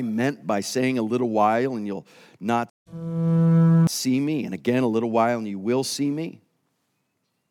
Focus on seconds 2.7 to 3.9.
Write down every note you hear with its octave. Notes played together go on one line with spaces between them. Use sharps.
E3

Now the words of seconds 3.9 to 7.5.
see me, and again a little while and you will see me?